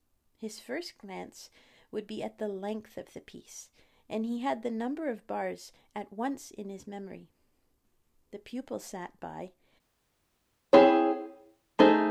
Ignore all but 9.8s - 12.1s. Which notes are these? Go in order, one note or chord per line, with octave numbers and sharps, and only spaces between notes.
C4 E4 G#4 C#5
A3 D#4 G#4 C5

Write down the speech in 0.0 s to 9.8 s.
His first glance would be at the length of the piece, and he had the number of bars at once in his memory. The pupil sat by,